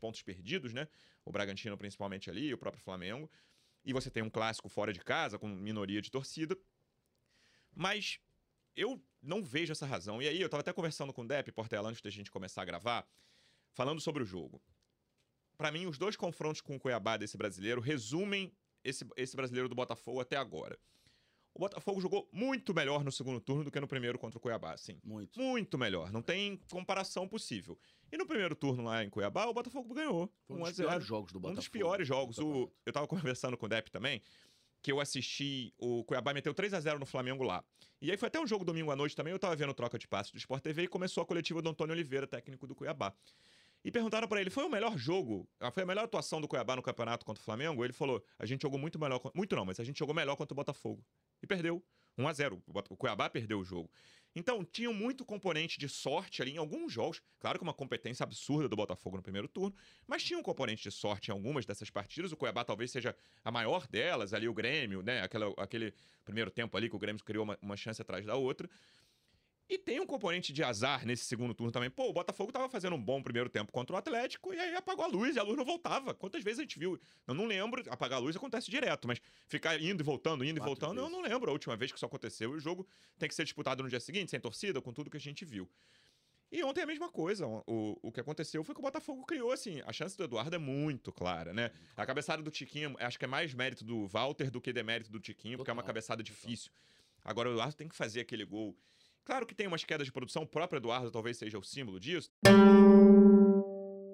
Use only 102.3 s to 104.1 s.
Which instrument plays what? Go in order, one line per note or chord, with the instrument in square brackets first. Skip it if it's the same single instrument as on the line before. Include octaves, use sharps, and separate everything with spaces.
[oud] G3 [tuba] G#3